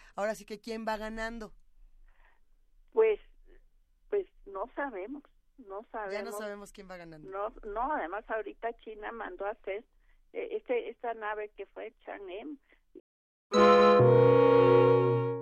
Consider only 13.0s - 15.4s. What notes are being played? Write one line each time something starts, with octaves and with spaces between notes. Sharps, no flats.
G#3 F4 B4 E6
B2 C#4 A#4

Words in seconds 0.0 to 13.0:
Ahora sí que, ¿quién va ganando? Pues pues no sabemos, no sabemos. Ya no sabemos quién va ganando. No, no además ahorita China mandó a hacer eh, este esta nave que fue Chang'e